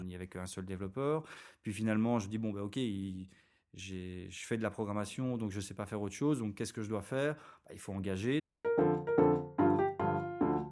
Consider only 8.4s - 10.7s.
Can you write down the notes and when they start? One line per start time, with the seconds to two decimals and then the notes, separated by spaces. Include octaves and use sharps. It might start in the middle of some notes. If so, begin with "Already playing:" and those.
8.65 A#4
8.78 F2 D3 F3 A4
9.07 A#4
9.18 F2 D3 F3 A4
9.58 G2 D3 F3 F4
9.79 G4
9.99 G2 D3 F3 F4
10.41 D2 D3 F3